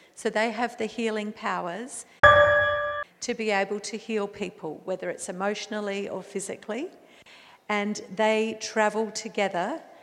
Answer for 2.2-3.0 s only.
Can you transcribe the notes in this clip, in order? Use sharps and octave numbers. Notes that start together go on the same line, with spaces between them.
D5 D6 G#6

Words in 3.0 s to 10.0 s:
to be able to heal people, whether it's emotionally or physically. And they travel together